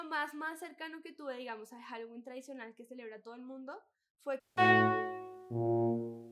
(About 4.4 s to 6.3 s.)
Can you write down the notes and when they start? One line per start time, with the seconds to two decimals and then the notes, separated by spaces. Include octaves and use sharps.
4.58 A2 F#4
5.51 A#2